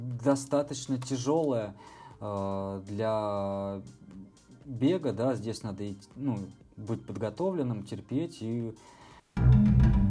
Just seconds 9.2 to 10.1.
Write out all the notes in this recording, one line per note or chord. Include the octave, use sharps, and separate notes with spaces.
B1
G#3
E1 C2
D2 A2
G2